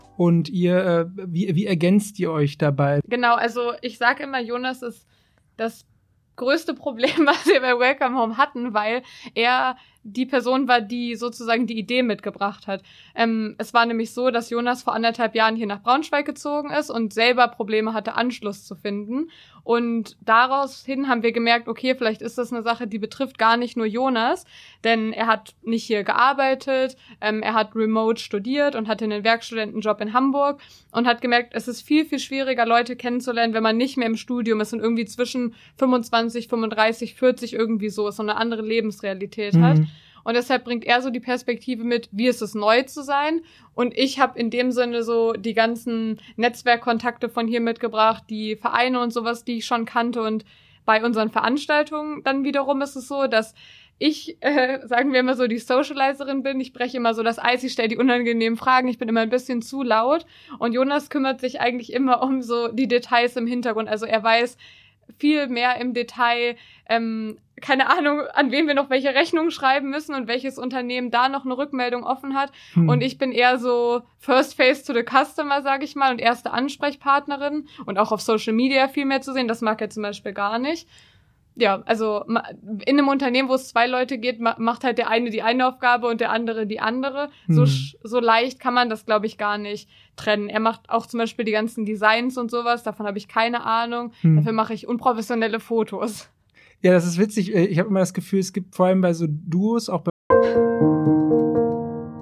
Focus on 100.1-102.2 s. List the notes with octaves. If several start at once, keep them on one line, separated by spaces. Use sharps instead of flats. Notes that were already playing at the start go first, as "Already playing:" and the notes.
A#3 C5
A#3
D#3
D#3
A#3
A#3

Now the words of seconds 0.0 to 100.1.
Und ihr, äh, wie, wie ergänzt ihr euch dabei? Genau, also ich sage immer, Jonas ist das größte Problem, was wir bei Welcome Home hatten, weil er die Person war, die sozusagen die Idee mitgebracht hat. Ähm, es war nämlich so, dass Jonas vor anderthalb Jahren hier nach Braunschweig gezogen ist und selber Probleme hatte, Anschluss zu finden. Und daraus hin haben wir gemerkt, okay, vielleicht ist das eine Sache, die betrifft gar nicht nur Jonas, denn er hat nicht hier gearbeitet, ähm, er hat remote studiert und hatte einen Werkstudentenjob in Hamburg und hat gemerkt, es ist viel, viel schwieriger, Leute kennenzulernen, wenn man nicht mehr im Studium ist und irgendwie zwischen 25, 35, 40 irgendwie so ist und eine andere Lebensrealität mhm. hat. Und deshalb bringt er so die Perspektive mit, wie ist es neu zu sein. Und ich habe in dem Sinne so die ganzen Netzwerkkontakte von hier mitgebracht, die Vereine und sowas, die ich schon kannte. Und bei unseren Veranstaltungen dann wiederum ist es so, dass ich, äh, sagen wir immer so, die Socializerin bin. Ich breche immer so das Eis, ich stelle die unangenehmen Fragen, ich bin immer ein bisschen zu laut. Und Jonas kümmert sich eigentlich immer um so die Details im Hintergrund. Also er weiß, viel mehr im Detail, ähm, keine Ahnung, an wen wir noch welche Rechnungen schreiben müssen und welches Unternehmen da noch eine Rückmeldung offen hat. Hm. Und ich bin eher so First Face to the Customer, sage ich mal, und erste Ansprechpartnerin und auch auf Social Media viel mehr zu sehen. Das mag er zum Beispiel gar nicht ja, also in einem Unternehmen, wo es zwei Leute geht, macht halt der eine die eine Aufgabe und der andere die andere. Mhm. So, so leicht kann man das, glaube ich, gar nicht trennen. Er macht auch zum Beispiel die ganzen Designs und sowas, davon habe ich keine Ahnung. Mhm. Dafür mache ich unprofessionelle Fotos. Ja, das ist witzig. Äh, ich habe immer das Gefühl, es gibt vor allem bei so Duos, auch bei